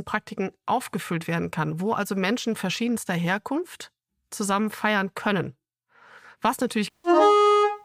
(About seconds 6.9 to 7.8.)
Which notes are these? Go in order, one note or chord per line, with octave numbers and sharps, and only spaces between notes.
F4
D#4
G#4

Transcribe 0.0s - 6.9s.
Praktiken aufgefüllt werden kann, wo also Menschen verschiedenster Herkunft zusammen feiern können. Was natürlich